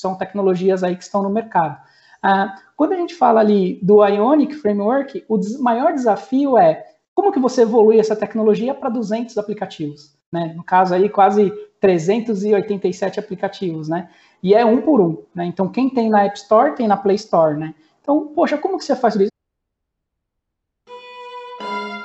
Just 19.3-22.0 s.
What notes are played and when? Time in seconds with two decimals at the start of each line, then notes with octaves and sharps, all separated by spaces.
20.88 B4
21.60 G#3 F5 B5